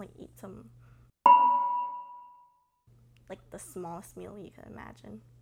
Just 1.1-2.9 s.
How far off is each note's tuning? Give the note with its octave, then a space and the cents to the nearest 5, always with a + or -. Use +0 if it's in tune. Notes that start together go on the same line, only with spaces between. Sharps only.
B5 -15